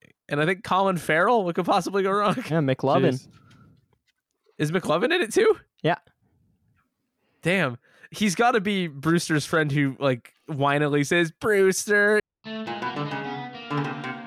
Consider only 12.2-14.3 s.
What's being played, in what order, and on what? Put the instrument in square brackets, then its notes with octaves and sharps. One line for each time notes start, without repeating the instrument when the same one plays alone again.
[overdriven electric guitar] A3
[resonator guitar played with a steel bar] A#2 [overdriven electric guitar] G#3
[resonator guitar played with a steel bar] B2
[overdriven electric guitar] A#3
[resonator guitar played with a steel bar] D3 [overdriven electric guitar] G3
[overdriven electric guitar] G#3
[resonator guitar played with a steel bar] C#3
[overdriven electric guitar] B3
A#3
[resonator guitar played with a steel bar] D3
C#3
C3
C3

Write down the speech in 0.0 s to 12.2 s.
and I think Colin Farrell. What could possibly go wrong? yeah, McLovin. Jeez. Is McLovin in it too? Yeah. Damn, he's got to be Brewster's friend who like whinily says Brewster.